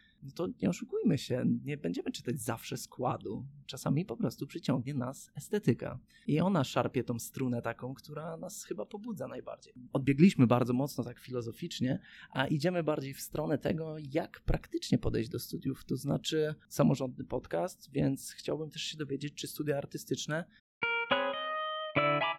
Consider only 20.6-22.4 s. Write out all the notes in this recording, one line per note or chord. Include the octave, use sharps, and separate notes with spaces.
A#4
C4 G#4 C#5 B5 F#6
D#5
D3 E4 D5 E6
E5 G#5 A#5 B5 D6